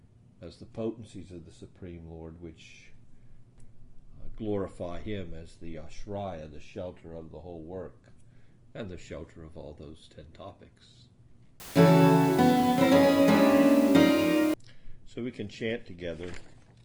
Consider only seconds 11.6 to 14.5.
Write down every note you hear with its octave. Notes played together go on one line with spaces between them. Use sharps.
C#3 E3 E4 F#4 A4
B3
C4 C#4 E4 A#4
C#4 G#4 D#5
G#3 A#3 C#4 D4 E4 G4
D#4 F4 A#4 D5